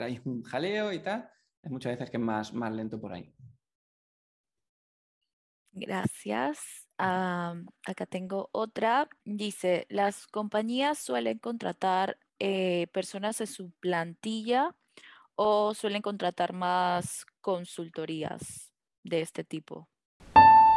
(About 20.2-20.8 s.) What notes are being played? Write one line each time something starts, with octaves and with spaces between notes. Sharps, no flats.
A5